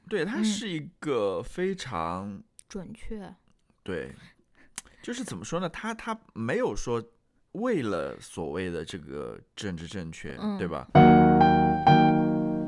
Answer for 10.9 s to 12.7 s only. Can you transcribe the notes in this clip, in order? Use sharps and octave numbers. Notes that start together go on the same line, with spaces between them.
D#2 D#3 F#3 A#3 F#5
G5
D#3 F#3 A#3 G5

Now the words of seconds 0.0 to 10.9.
对，它是一个非常准确。对，就是怎么说呢？他他没有说为了所谓的这个政治正确，对吧？